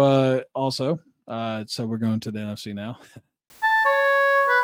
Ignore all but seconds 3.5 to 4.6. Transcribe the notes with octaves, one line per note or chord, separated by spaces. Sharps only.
A5
C#5
B4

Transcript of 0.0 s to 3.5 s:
uh, also, uh, so we're going to the NFC now.